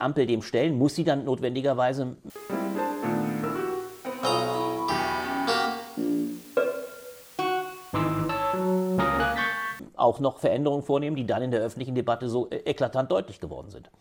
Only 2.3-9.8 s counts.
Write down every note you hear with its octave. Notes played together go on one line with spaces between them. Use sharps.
G#4
G3 G#3 A#3 C4 E4
D4 G#4 A#4 C5 A5
A#2 D#3 A3 B3 D4 A4
A#1 E4 A#4 E6
F#4 G4
B3 C4
B1 F4 C5 D#5 G#5 A#5 B5 C#6
E4 B5 C#6
B1 E2 G4
C#4 G5 B5
A#3 F#4 G4 A#4
A#1
B4
F#4
G#1 E3 D#4 C6 D6 E6
C#5 A5 E6
F#3
C#2 A#3 C#4 A#4 D#6 A#6
A#3 G#5 F#6
C#6 G6 A6 B6